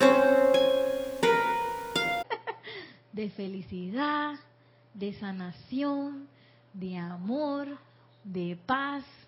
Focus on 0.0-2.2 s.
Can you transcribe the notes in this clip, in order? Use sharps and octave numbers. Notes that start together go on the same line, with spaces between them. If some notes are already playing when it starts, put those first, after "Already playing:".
C4 C#4 C5
G#5
A#4 B4
F5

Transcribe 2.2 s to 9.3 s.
de felicidad, de sanación, de amor, de paz,